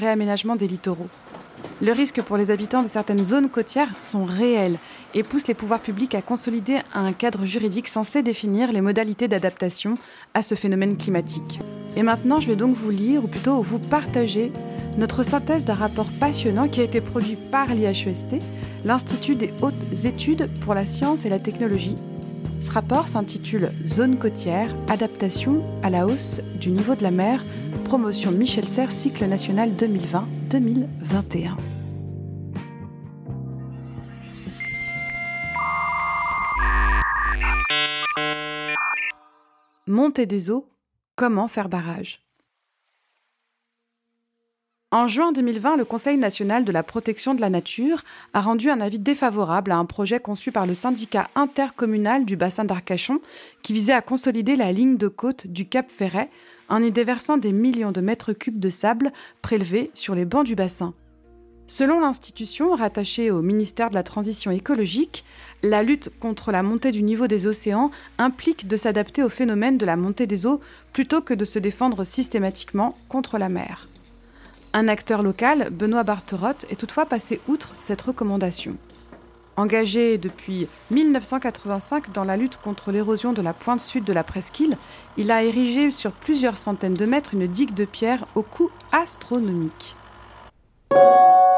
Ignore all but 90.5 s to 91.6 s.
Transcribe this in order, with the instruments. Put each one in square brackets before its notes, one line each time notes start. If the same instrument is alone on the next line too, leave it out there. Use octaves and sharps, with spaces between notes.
[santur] C#5 F#5